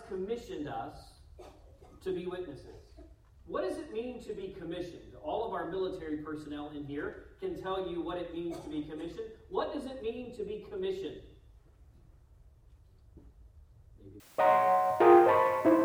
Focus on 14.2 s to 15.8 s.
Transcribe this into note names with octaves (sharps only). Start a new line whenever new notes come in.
C#5 D#5 F#5 A#5 C6
F4 G#4 A#4 F5 G5 D#6
C5 D#5 A5 B5 C#6
D#4 E4 C5